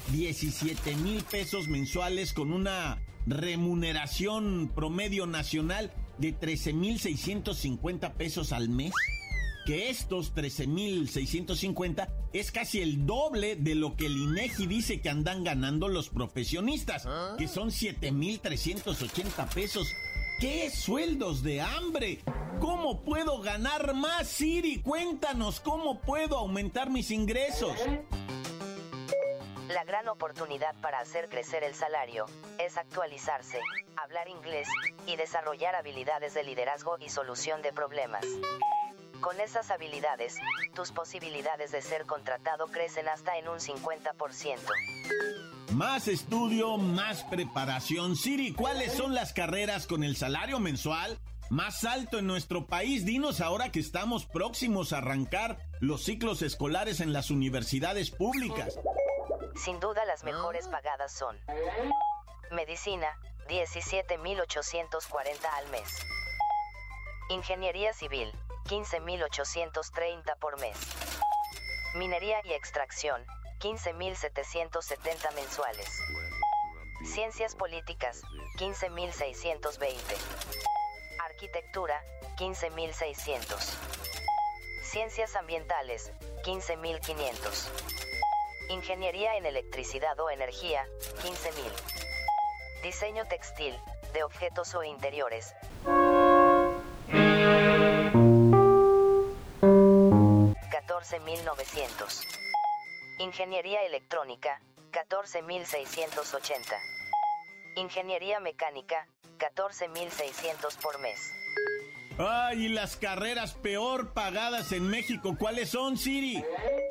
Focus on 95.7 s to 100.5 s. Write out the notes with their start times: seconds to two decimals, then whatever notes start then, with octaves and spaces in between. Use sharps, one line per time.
95.87 D4 F4 C5 C#5
97.11 D#3 G#3
98.14 A#2
98.53 G4
99.63 G3
100.11 G#2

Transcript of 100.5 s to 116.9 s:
14.900. Ingeniería Electrónica, 14.680. Ingeniería Mecánica, 14.600 por mes. Ay, las carreras peor pagadas en México, ¿cuáles son, Siri?